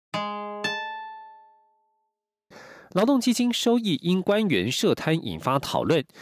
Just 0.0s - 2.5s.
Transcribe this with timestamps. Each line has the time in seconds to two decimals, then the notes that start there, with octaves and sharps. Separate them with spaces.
0.14 G#3
0.64 A5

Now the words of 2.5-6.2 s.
劳动基金收益因官员涉贪引发讨论，